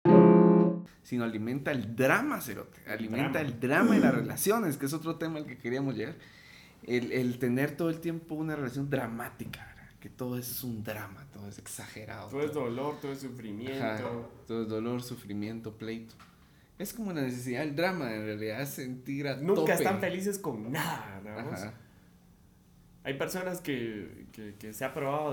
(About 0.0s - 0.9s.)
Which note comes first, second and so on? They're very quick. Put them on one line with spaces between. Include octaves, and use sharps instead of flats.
F3 G#3 C#4 E3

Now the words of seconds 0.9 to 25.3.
sino alimenta el drama, cerote. Alimenta drama. el drama de las relaciones, que es otro tema al que queríamos llegar. El, el tener todo el tiempo una relación dramática, ¿verdad? que todo es un drama, todo es exagerado. Todo es dolor, todo es sufrimiento. Ajá, todo es dolor, sufrimiento, pleito. Es como una necesidad del drama, en realidad, es sentir a Nunca tope. están felices con nada. Ajá. Hay personas que, que, que se ha probado